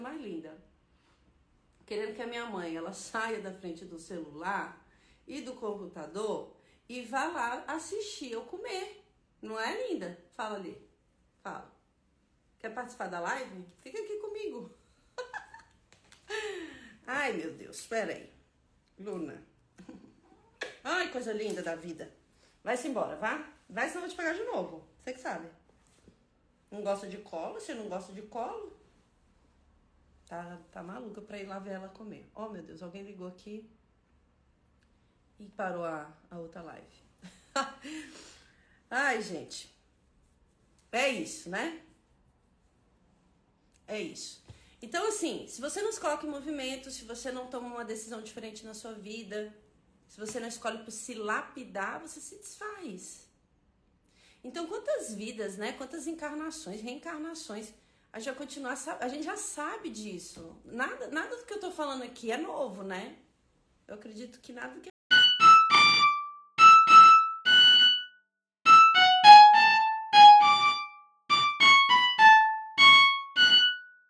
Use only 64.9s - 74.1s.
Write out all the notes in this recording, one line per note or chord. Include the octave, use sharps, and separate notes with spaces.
F#6
E6
D6
E6
E6
F#6
E6
F#5
G#5
A5
G#5
D6
D6
C#6
B5
A5
C#6
F#6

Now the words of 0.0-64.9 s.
mais linda querendo que a minha mãe ela saia da frente do celular e do computador e vá lá assistir eu comer. Não é, linda? Fala ali. Fala. Quer participar da live? Fica aqui comigo. Ai, meu Deus, espera aí. Luna. Ai, coisa linda da vida. Vai-se embora, vá. Vai, senão eu vou te pegar de novo. Você que sabe. Não gosta de colo? Você não gosta de colo? Tá, tá maluca pra ir lá ver ela comer. Oh, meu Deus, alguém ligou aqui e parou a, a outra live. Ai, gente. É isso, né? É isso. Então, assim, se você não coloca em movimento, se você não toma uma decisão diferente na sua vida, se você não escolhe por se lapidar, você se desfaz. Então, quantas vidas, né? Quantas encarnações, reencarnações a gente a gente já sabe disso. Nada, nada do que eu tô falando aqui é novo, né? Eu acredito que nada que